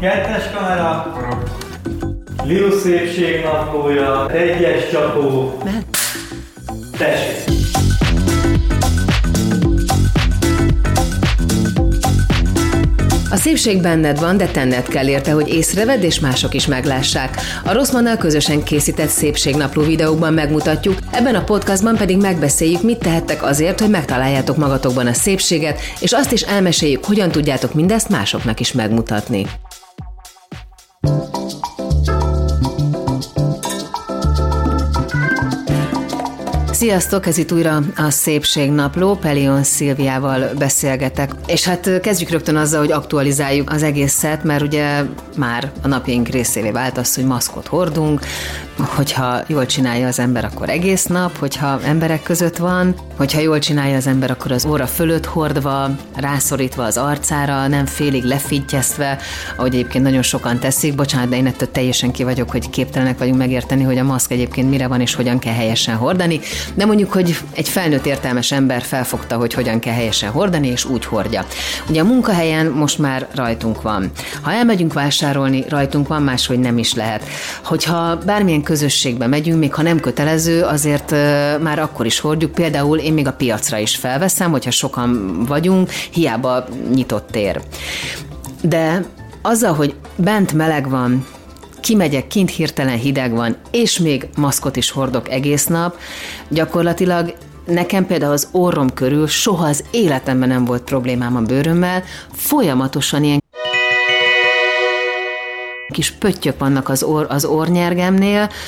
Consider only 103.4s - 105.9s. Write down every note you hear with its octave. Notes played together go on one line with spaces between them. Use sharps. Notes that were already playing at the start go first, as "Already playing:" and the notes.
F#4 B4 D#5
F#7
B6 D#7
B6 D#7
C#7 F#7
F#7
B6 D#7
B6 D#7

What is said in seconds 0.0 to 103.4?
Kettes kamera? Forog. Liu szépség naplója. Egyes csapó. Tessék. A szépség benned van, de tenned kell érte, hogy észrevedd és mások is meglássák. A Rosszmannal közösen készített szépségnapló videókban megmutatjuk, ebben a podcastban pedig megbeszéljük, mit tehettek azért, hogy megtaláljátok magatokban a szépséget, és azt is elmeséljük, hogyan tudjátok mindezt másoknak is megmutatni. Sziasztok, ez itt újra a Szépség Napló, Pelion Szilviával beszélgetek. És hát kezdjük rögtön azzal, hogy aktualizáljuk az egészet, mert ugye már a napjaink részévé vált az, hogy maszkot hordunk, hogyha jól csinálja az ember, akkor egész nap, hogyha emberek között van, hogyha jól csinálja az ember, akkor az óra fölött hordva, rászorítva az arcára, nem félig lefittyeztve, ahogy egyébként nagyon sokan teszik. Bocsánat, de én ettől teljesen ki vagyok, hogy képtelenek vagyunk megérteni, hogy a maszk egyébként mire van és hogyan kell helyesen hordani de mondjuk, hogy egy felnőtt értelmes ember felfogta, hogy hogyan kell helyesen hordani, és úgy hordja. Ugye a munkahelyen most már rajtunk van. Ha elmegyünk vásárolni, rajtunk van, máshogy nem is lehet. Hogyha bármilyen közösségbe megyünk, még ha nem kötelező, azért már akkor is hordjuk. Például én még a piacra is felveszem, hogyha sokan vagyunk, hiába nyitott tér. De azzal, hogy bent meleg van, kimegyek, kint hirtelen hideg van, és még maszkot is hordok egész nap, gyakorlatilag Nekem például az orrom körül soha az életemben nem volt problémám a bőrömmel, folyamatosan ilyen